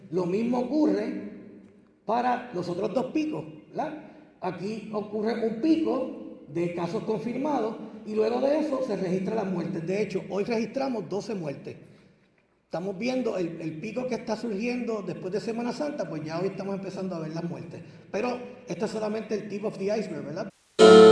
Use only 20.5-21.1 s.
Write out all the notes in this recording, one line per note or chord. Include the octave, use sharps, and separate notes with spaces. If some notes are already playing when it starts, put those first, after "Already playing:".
A2 F#3 A3 F4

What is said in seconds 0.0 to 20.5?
Lo mismo ocurre para los otros dos picos. Aquí ocurre un pico de casos confirmados y luego de eso se registra las muertes. De hecho, hoy registramos 12 muertes. Estamos viendo el, pico que está surgiendo después de Semana Santa, pues ya hoy estamos empezando a ver las muertes. Pero esto es solamente el tip of the iceberg, ¿verdad?